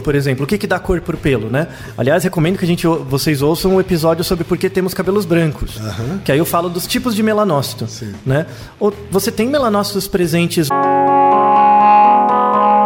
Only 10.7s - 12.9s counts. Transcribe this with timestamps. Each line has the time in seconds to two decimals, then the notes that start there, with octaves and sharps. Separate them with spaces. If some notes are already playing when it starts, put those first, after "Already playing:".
Already playing: C#3 F#3 C#4
10.83 F#4
11.07 C#4
11.31 G#3
11.56 F#4
11.80 G#3
12.04 B3
12.29 B3
12.53 G#3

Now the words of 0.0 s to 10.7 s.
por exemplo, o que, que dá cor pro pelo, né? Aliás, recomendo que a gente, vocês ouçam um episódio sobre por que temos cabelos brancos. Aham. Que aí eu falo dos tipos de melanócito. Sim. Né? Ou você tem melanócitos presentes